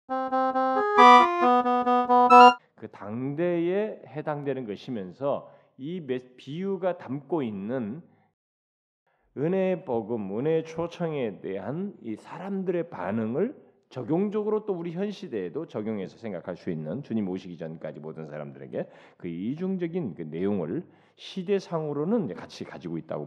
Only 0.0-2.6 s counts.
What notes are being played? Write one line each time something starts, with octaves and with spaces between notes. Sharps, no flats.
C4
C4
C4
G#4
B3 B5 D6
F4
B3
B3
B3
B3
B3 E6
F6